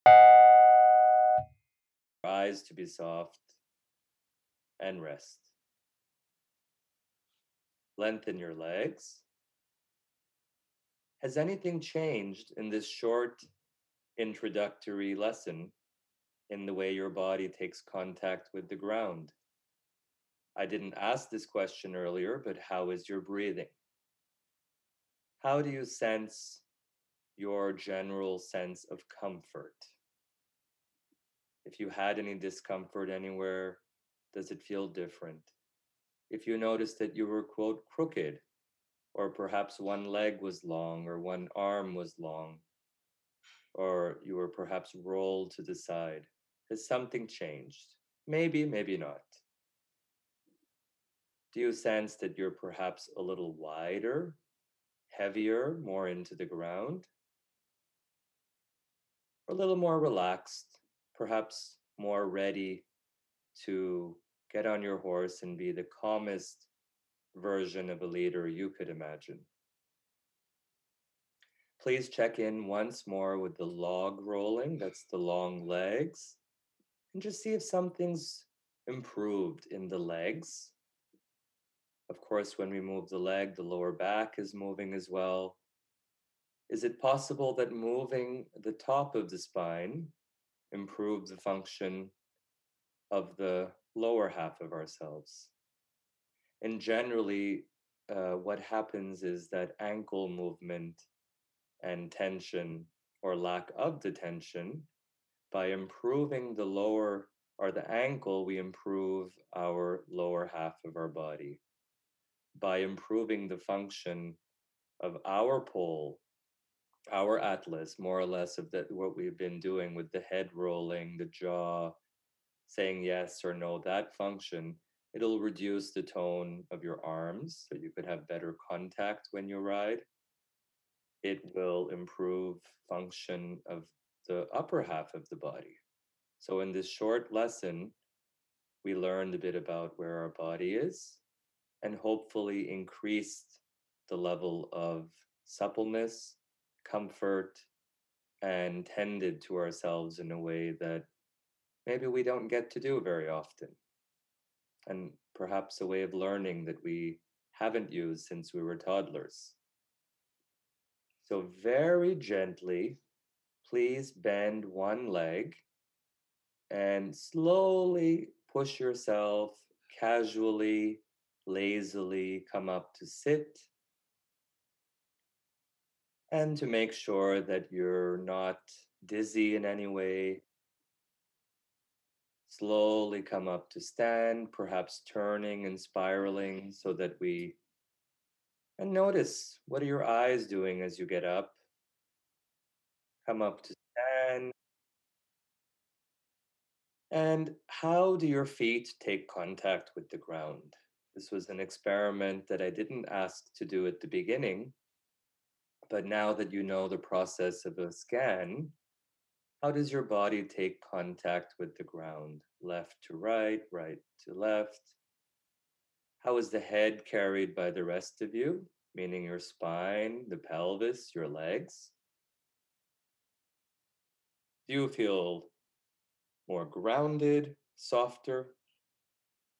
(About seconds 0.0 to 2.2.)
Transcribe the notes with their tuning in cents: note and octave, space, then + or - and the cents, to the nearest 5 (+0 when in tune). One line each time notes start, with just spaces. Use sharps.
D#5 +0 F#5 +0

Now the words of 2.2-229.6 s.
eyes to be soft, and rest. Lengthen your legs. Has anything changed in this short introductory lesson in the way your body takes contact with the ground? I didn't ask this question earlier, but how is your breathing? How do you sense your general sense of comfort? If you had any discomfort anywhere, does it feel different? If you noticed that you were, quote, crooked, or perhaps one leg was long, or one arm was long, or you were perhaps rolled to the side, has something changed? Maybe, maybe not. Do you sense that you're perhaps a little wider, heavier, more into the ground? Or a little more relaxed, perhaps more ready to get on your horse and be the calmest version of a leader you could imagine. Please check in once more with the log rolling, that's the long legs, and just see if something's improved in the legs of course, when we move the leg, the lower back is moving as well. Is it possible that moving the top of the spine improves the function of the lower half of ourselves? and generally, uh, what happens is that ankle movement and tension or lack of the tension, by improving the lower or the ankle, we improve our lower half of our body. By improving the function of our poll, our atlas, more or less of that what we've been doing with the head rolling, the jaw, saying yes or no, that function, it'll reduce the tone of your arms so you could have better contact when you ride. It will improve function of the upper half of the body. So in this short lesson, we learned a bit about where our body is and hopefully increased the level of suppleness, comfort, and tended to ourselves in a way that maybe we don't get to do very often. And perhaps a way of learning that we haven't used since we were toddlers. So, very gently, please bend one leg and slowly push yourself casually, lazily come up to sit. And to make sure that you're not dizzy in any way, slowly come up to stand, perhaps turning and spiraling so that we and notice what are your eyes doing as you get up? Come up to stand. And how do your feet take contact with the ground? This was an experiment that I didn't ask to do at the beginning. But now that you know the process of a scan, how does your body take contact with the ground? Left to right, right to left. How is the head carried by the rest of you, meaning your spine, the pelvis, your legs? Do you feel more grounded, softer?